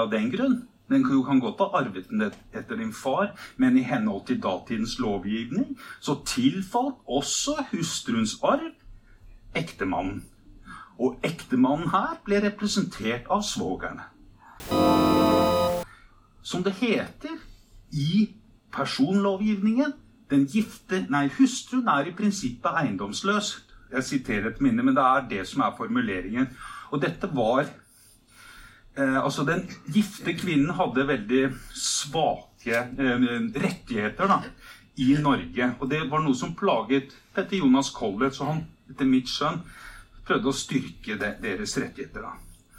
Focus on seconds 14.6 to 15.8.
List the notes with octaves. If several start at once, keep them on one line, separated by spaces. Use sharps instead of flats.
G#1 F#2 F3 A3 B5 D#6